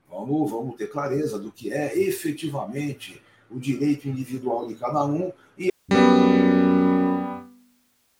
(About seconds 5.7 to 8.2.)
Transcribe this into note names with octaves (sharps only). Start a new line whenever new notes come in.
F#2 G3 B3